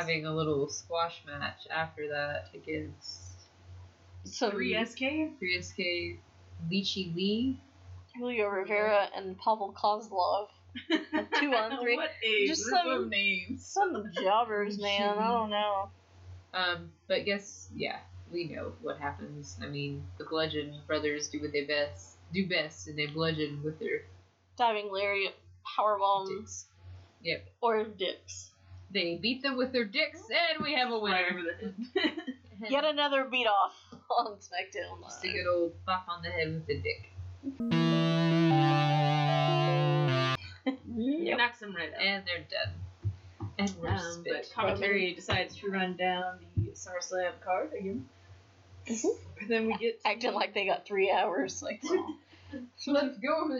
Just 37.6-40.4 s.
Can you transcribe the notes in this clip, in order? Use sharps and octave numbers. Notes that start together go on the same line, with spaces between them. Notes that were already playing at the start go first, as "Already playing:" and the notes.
Already playing: A#3
E3 E4
D5
E4
E4
D3 G5
D5
G5
G5
E5
F4
C5
F4
C3 E5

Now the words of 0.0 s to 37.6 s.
having a little squash match after that against So 3SK? 3SK Lychee Lee. Julio Rivera and Pavel Kozlov. two on three. what a Just group some- of names. Some jobbers, man. I don't know. Um, but guess yeah, we know what happens. I mean, the Bludgeon brothers do what they best do best, and they bludgeon with their Diving lariat, powerbomb, dicks. Yep, or dicks. they beat them with their dicks, and we have a Right winner. over. Yet another beat off on SmackDown Just a good old bop on the head with the dick,